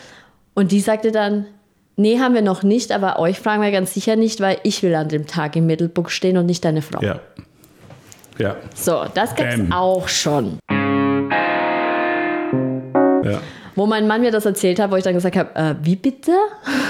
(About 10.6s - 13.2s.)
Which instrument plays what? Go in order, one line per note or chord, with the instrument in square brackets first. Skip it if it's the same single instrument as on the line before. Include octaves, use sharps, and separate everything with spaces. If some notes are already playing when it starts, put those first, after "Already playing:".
[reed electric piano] G#2 [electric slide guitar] C#3
[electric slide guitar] D#4 F4 C5 [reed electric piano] G#5
[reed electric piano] C3
C#4 D#4 F#4